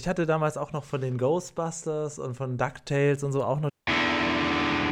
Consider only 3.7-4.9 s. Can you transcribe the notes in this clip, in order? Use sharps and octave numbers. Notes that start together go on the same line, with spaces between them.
E2 D3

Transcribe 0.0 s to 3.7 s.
Ich hatte damals auch noch von den Ghostbusters und von DuckTales und so auch noch